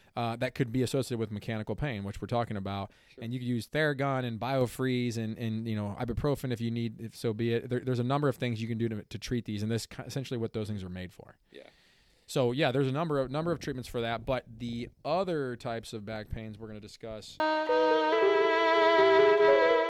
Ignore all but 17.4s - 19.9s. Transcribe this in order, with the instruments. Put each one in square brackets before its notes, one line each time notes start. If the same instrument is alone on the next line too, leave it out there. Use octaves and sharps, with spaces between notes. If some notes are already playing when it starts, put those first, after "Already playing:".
Already playing: [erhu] D#4
[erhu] D#4 [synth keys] B4
[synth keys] A#4
[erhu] E4 [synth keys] A4
[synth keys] G4
G#4
A4
A4
A4
G#4
G4
G#4
[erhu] E4 [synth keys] G#4
[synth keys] C#5
C5
B4
A#4